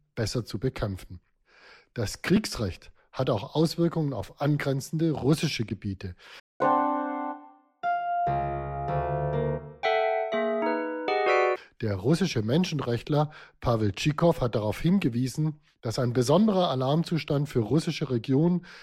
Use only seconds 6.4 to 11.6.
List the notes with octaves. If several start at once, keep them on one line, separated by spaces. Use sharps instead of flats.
C4 D4 C5 F#5
F5
C#2
D2
A#3
A4 E5 F#5 G5
A#3 G#4 E5
D#4 B4
G4 G#4 D#5 F#5
F#4 B4 D5 E6 B6 D7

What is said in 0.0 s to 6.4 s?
besser zu bekämpfen. Das Kriegsrecht hat auch Auswirkungen auf angrenzende russische Gebiete.